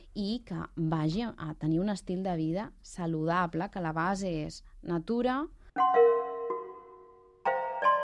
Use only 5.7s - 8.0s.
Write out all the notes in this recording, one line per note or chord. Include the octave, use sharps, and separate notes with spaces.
C#4 F#5 C6
A#4 E5 F5
F#4
C5 E5 F5 G5 A#5
D5 D#5 A5 C6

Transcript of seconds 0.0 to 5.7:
i que vagi a tenir un estil de vida saludable, que la base és natura,